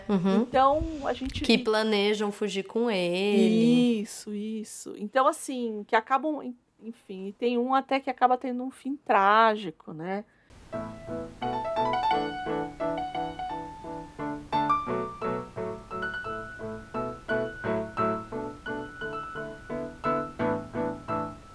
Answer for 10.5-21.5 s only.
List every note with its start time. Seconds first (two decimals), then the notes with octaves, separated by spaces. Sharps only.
10.73 A2 E3 B3 E4 E5
11.07 A2 E3 B3 E4
11.41 B2 A3 E4 F#5
11.53 A5
11.65 E5
11.76 B2 A3 E4 A5
11.85 B5
11.93 F#5
12.03 A5
12.11 E3 A3 D4 F#5
12.46 E3 A3 D4
12.80 E3 D4 E5
12.98 F#5
13.15 E3 D4 F#5
13.39 F#5
13.49 E3 D4 A5
13.84 E3 D4
14.19 D3 A3 D4
14.53 D3 A3 D4 A5
14.70 D6
14.86 B2 F#3 A3
15.22 B2 F#3 A3 E6
15.56 A2 F#3 A3
15.91 A2 F#3 A3 E6
16.02 F#6
16.14 F#6
16.24 A2 A3 E4 E6
16.59 A2 A3 E4
16.94 B2 A3 E4 E6
17.28 B2 A3 E4 F#6
17.64 A2 F#3 A3 E4
17.97 A2 F#3 A3 E4 E6
18.32 B2 A3 D4
18.66 B2 A3 D4 F#6
19.01 D3 A3 E4 F#6
19.13 E6
19.23 E6
19.35 D3 A3 E4 F#6
19.69 D3 B3 E4
20.04 D3 B3 E4 E6
20.39 A2 E3 B3 D4
20.73 A2 E3 B3 D4
21.08 A2 E3 D4 E6